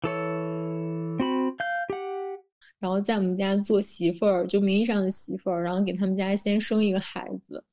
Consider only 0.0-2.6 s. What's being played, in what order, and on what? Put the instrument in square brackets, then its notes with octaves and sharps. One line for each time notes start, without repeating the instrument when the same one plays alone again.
[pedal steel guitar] E3 A4 C#5
C4 F#4 B5
F5 G6
G4 F#5